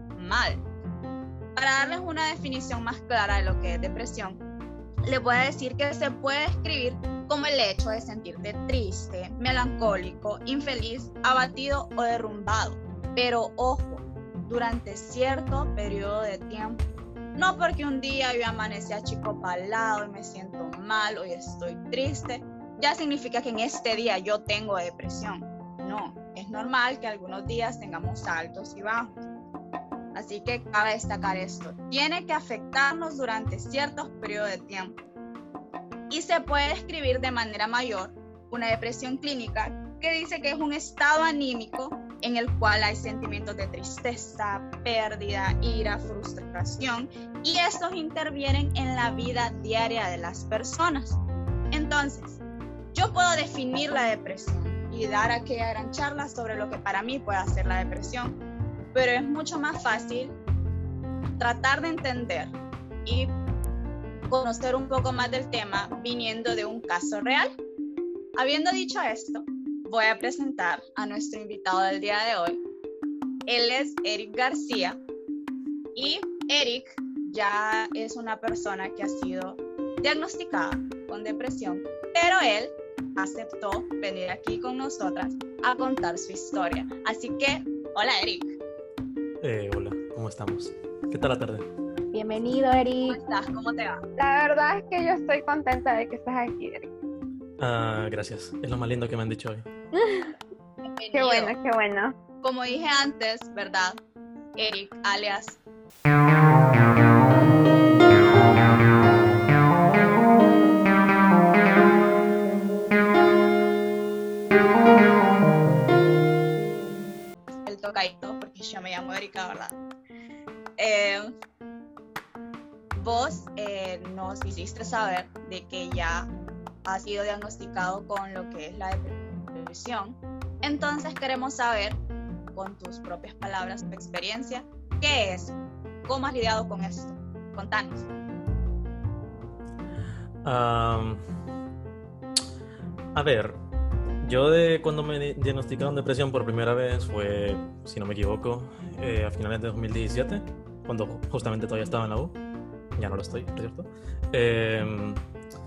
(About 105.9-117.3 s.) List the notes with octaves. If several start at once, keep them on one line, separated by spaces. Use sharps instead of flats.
D3
D#3
C3
A#2
A#2 D4
C3
D#4
D#3
C3 D#4
A#2
F4
G#2
A#2 G4
A#2
A#2
G#2 F4
D3
F3
G3
G#3
A#3
G#3 D#4
G3
G3
G3
F3
G#3
G3
G#3 F4
G3
G#3
G#3
F4
G#3 G4
A#3
A#4
G#3
G3
D#3
C3
D#3 F4
G#3
G3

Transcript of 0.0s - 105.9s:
mal. Para darles una definición más clara de lo que es depresión, les voy a decir que se puede escribir como el hecho de sentirte triste, melancólico, infeliz, abatido o derrumbado. Pero ojo, durante cierto periodo de tiempo no porque un día yo amanecí a chico palado y me siento mal o estoy triste, ya significa que en este día yo tengo depresión. No, es normal que algunos días tengamos altos y bajos. Así que cabe destacar esto. Tiene que afectarnos durante ciertos periodos de tiempo. Y se puede describir de manera mayor una depresión clínica que dice que es un estado anímico en el cual hay sentimientos de tristeza, pérdida, ira, frustración y estos intervienen en la vida diaria de las personas. Entonces, yo puedo definir la depresión y dar aquella gran charla sobre lo que para mí puede ser la depresión, pero es mucho más fácil tratar de entender y conocer un poco más del tema viniendo de un caso real. Habiendo dicho esto, voy a presentar a nuestro invitado del día de hoy. Él es Eric García y Eric ya es una persona que ha sido diagnosticada con depresión, pero él aceptó venir aquí con nosotras a contar su historia. Así que, hola Eric. Eh, hola, ¿cómo estamos? ¿Qué tal la tarde? Bienvenido Eric. ¿Cómo estás? ¿Cómo te va? La verdad es que yo estoy contenta de que estés aquí, Eric. Ah, gracias. Es lo más lindo que me han dicho hoy. Qué bueno, qué bueno. Como dije antes, ¿verdad? Eric, alias